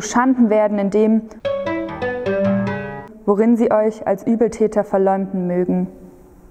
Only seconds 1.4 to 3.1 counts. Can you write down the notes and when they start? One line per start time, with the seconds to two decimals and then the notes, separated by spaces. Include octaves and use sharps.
1.45 C#5
1.66 E4
1.89 D#2
2.02 B3
2.26 G3
2.44 A#2
2.67 C#3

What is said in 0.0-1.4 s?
Schanden werden in dem,